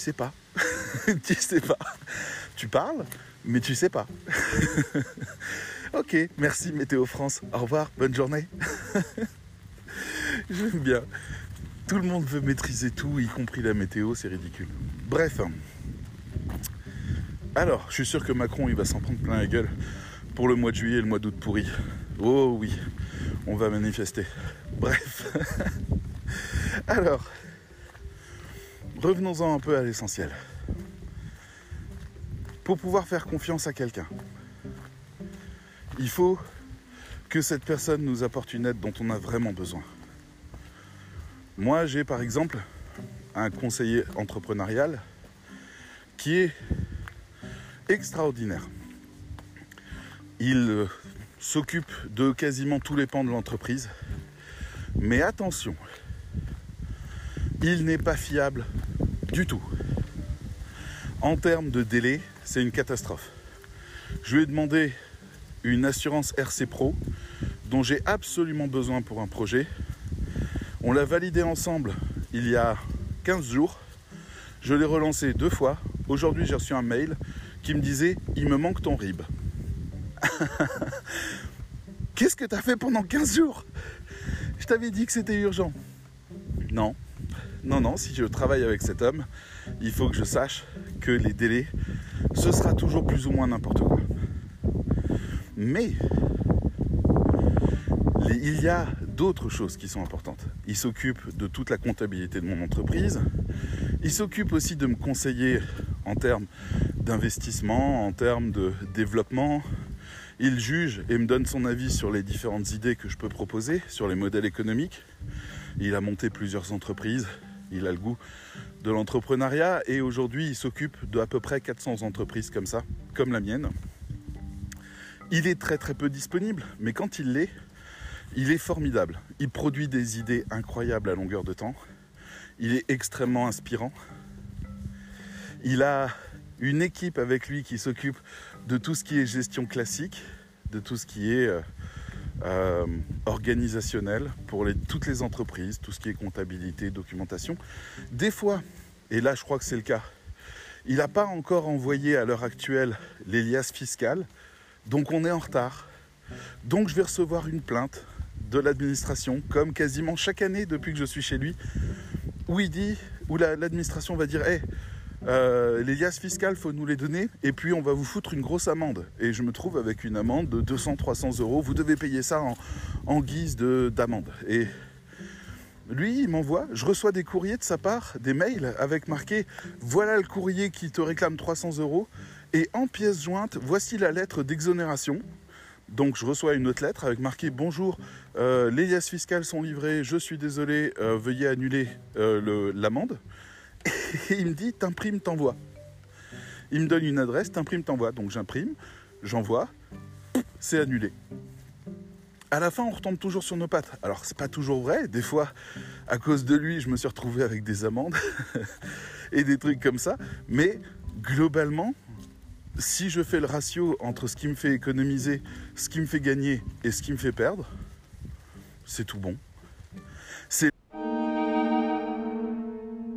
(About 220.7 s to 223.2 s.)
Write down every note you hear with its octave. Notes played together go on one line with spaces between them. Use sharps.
A3 A#3 D#4 G5